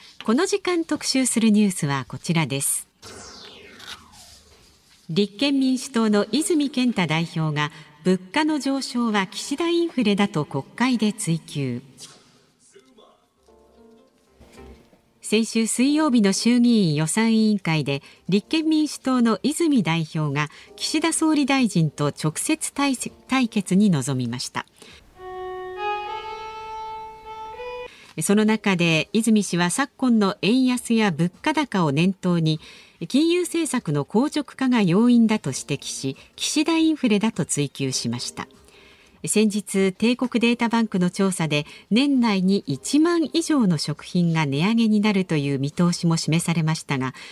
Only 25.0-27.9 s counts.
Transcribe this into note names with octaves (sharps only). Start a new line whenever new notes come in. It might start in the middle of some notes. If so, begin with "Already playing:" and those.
F#4
G#4
A4
A4
B4